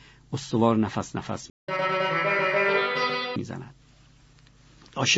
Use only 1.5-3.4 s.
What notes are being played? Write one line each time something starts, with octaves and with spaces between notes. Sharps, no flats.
F#3
F#3
F#3
F#3
E3
G3
F#3
G3
A3
B3
B3
B3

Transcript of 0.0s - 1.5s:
استوار نفس نفس